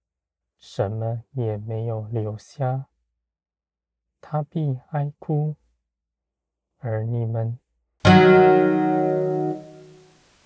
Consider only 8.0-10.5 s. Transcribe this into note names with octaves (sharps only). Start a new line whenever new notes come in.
D#3 F#3